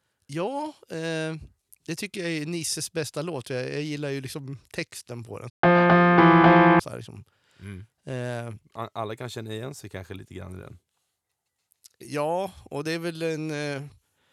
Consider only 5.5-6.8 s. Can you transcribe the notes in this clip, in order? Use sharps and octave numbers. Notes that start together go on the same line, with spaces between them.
F3
F3
E3
F3